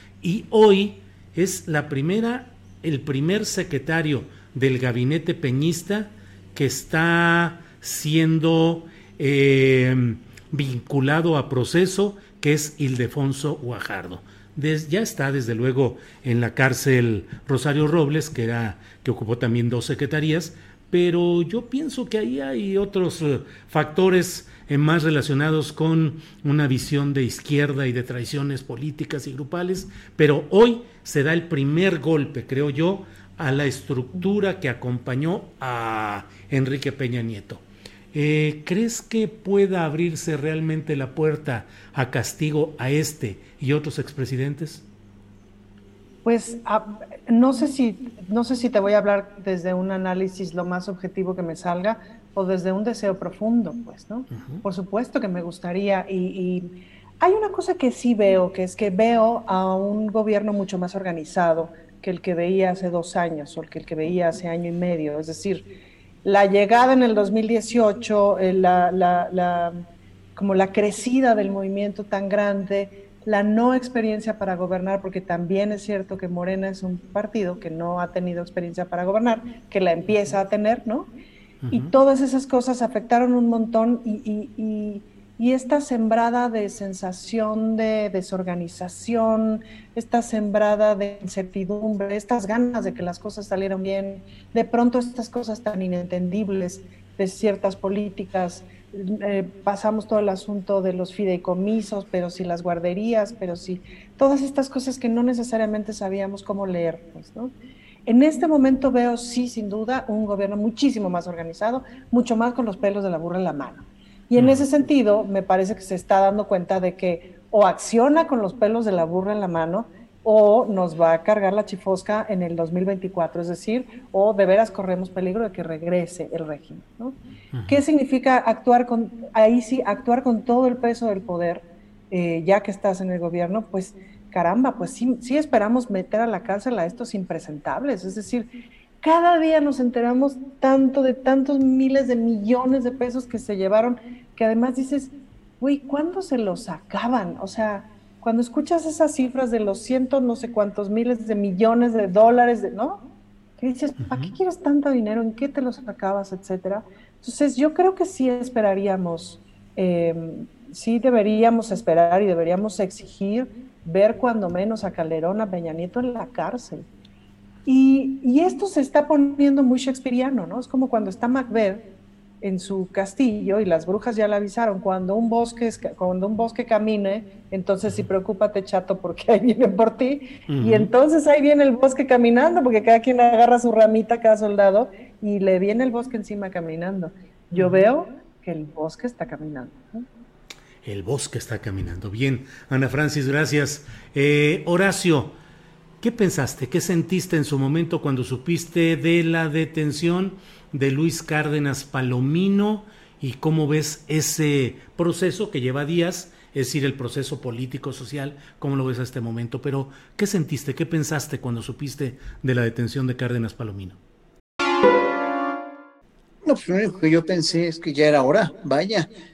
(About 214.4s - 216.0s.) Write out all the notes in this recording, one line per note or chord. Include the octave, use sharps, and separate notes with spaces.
C#4 D4 F4
B4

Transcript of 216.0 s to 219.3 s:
No, pues lo único que yo pensé es que ya era hora, vaya.